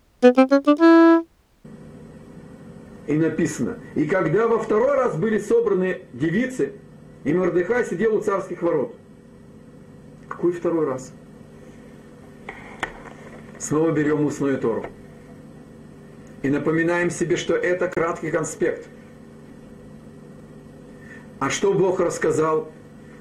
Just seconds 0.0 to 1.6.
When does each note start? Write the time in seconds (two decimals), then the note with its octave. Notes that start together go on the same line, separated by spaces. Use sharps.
0.24 B3
0.38 C4
0.52 C#4
0.67 D4
0.81 E4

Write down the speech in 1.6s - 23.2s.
и написано, и когда во второй раз были собраны девицы, и Мордыхай сидел у царских ворот. Какой второй раз? Снова берем устную Тору. И напоминаем себе, что это краткий конспект. А что Бог рассказал